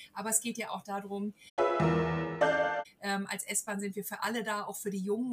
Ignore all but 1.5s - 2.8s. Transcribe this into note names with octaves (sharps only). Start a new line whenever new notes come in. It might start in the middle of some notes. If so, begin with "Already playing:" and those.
F4 G#4 B4 C#5 E5
E2 A#4
A4 D5 F5 A5 F#6 G6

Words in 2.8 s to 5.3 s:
ähm, als S-Bahn sind wir für alle da, auch für die Jungen.